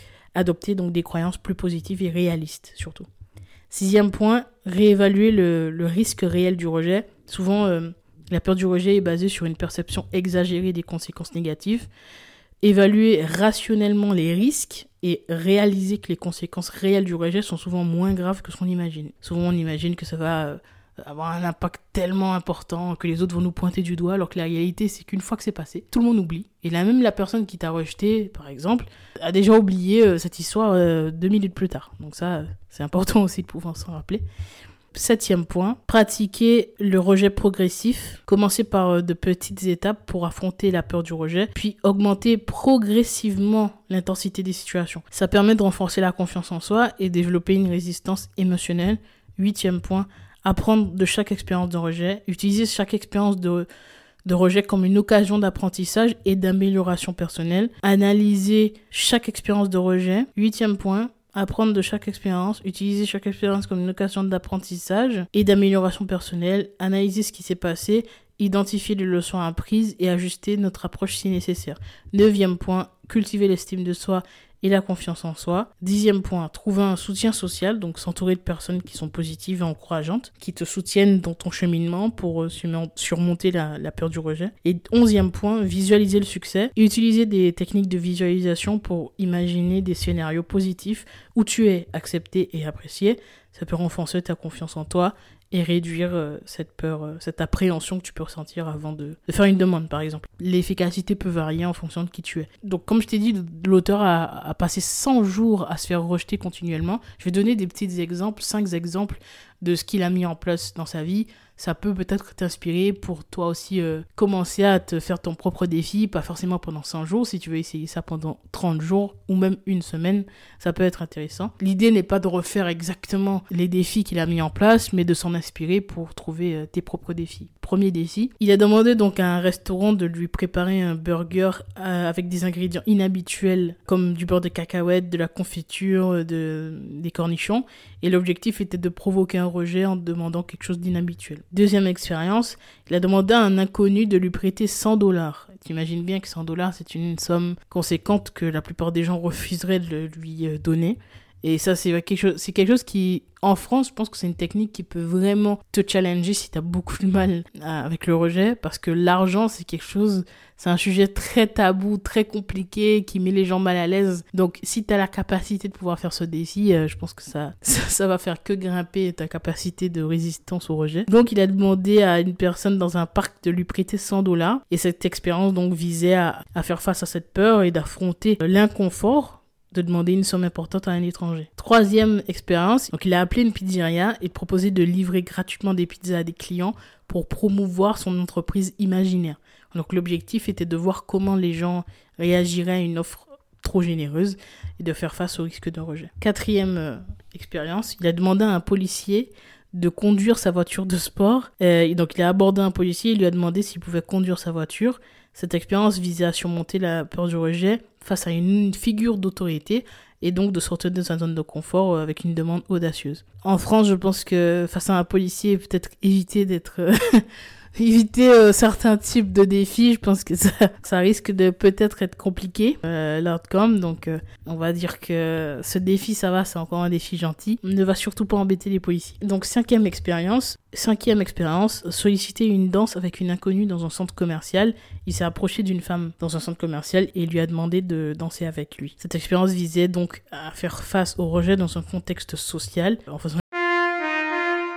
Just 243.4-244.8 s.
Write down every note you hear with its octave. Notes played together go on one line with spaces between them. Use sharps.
F4
D#4
F4